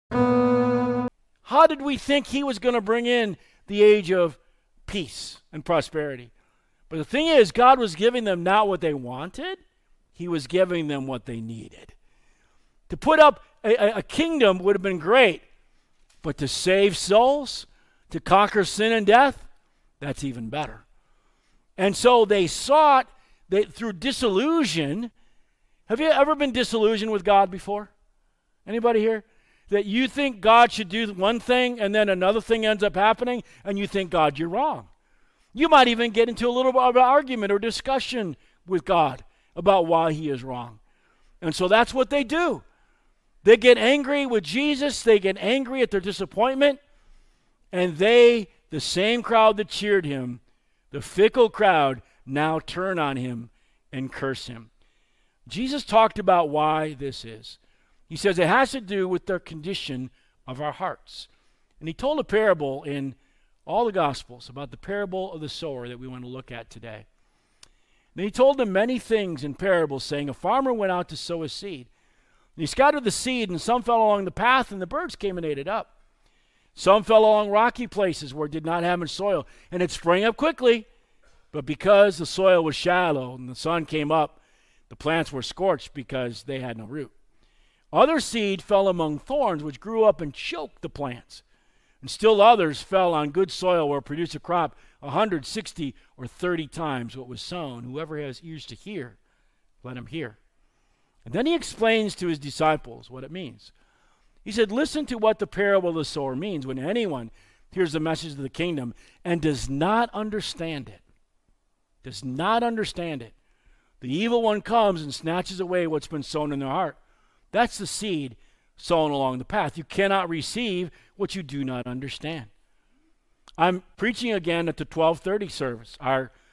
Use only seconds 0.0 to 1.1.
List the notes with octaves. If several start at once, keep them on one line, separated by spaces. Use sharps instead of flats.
A#2 B3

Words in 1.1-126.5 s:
How did we think he was going to bring in the age of peace and prosperity? But the thing is, God was giving them not what they wanted, He was giving them what they needed. To put up a, a kingdom would have been great, but to save souls, to conquer sin and death, that's even better. And so they sought that through disillusion. Have you ever been disillusioned with God before? Anybody here? That you think God should do one thing and then another thing ends up happening and you think, God, you're wrong. You might even get into a little bit of an argument or discussion with God about why he is wrong. And so that's what they do. They get angry with Jesus, they get angry at their disappointment, and they, the same crowd that cheered him, the fickle crowd, now turn on him and curse him. Jesus talked about why this is. He says it has to do with the condition of our hearts. And he told a parable in all the Gospels about the parable of the sower that we want to look at today. And he told them many things in parables, saying, A farmer went out to sow his seed. And he scattered the seed, and some fell along the path, and the birds came and ate it up. Some fell along rocky places where it did not have much soil, and it sprang up quickly. But because the soil was shallow and the sun came up, the plants were scorched because they had no root. Other seed fell among thorns, which grew up and choked the plants. And still others fell on good soil where it produced a crop a hundred, sixty, or thirty times what was sown. Whoever has ears to hear, let him hear. And then he explains to his disciples what it means. He said, Listen to what the parable of the sower means when anyone hears the message of the kingdom and does not understand it. Does not understand it. The evil one comes and snatches away what's been sown in their heart. That's the seed sown along the path. You cannot receive what you do not understand. I'm preaching again at the 1230 service, our